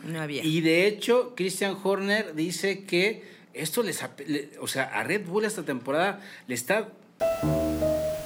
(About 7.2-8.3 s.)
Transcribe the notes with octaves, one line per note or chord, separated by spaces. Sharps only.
E5
D#2
D#5